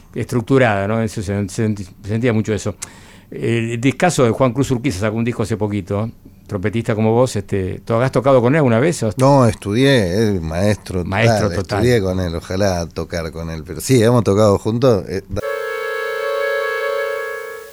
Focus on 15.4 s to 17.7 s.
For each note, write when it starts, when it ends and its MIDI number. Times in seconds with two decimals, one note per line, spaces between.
15.42 17.69 69
15.42 17.69 70
15.42 17.69 72
15.42 17.69 73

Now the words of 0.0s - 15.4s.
estructurada, ¿no? Eso se, se senti- se sentía mucho eso. El discazo de Juan Cruz Urquiza sacó un disco hace poquito, trompetista como vos, este, ¿tú has tocado con él alguna vez? o- No, estudié, es maestro. Maestro total. Estudié con él, ojalá tocar con él. Pero sí, hemos tocado juntos eh,